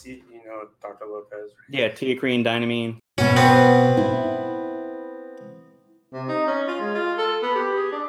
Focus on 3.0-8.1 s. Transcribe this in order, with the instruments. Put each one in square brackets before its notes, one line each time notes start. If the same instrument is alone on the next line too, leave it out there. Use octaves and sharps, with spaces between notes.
[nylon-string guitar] B2 F#4 [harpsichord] C#4
[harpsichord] B3 C4
[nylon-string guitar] E4
[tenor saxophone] C3
D#4
C#4
F4
G#3
F4
A4
B3
G4
G#4
D4